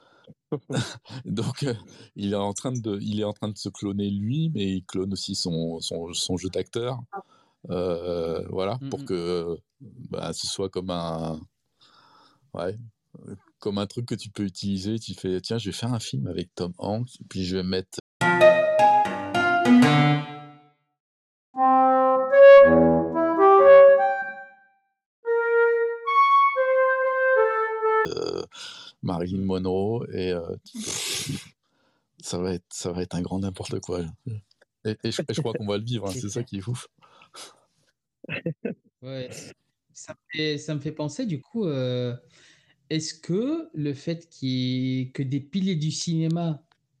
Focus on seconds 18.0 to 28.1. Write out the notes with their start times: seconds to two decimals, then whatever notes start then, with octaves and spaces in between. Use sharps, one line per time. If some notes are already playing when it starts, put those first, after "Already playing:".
18.21 F3
18.41 D#5
18.79 G#4
19.05 G2
19.35 F4
19.65 B3
19.82 D3
21.57 C4
22.32 C#5
22.61 E2
23.14 E4
23.38 G4
23.60 C#5
23.99 G5
25.26 A#4
26.07 C#6
26.56 C5
27.03 C5
27.36 A4
27.82 A4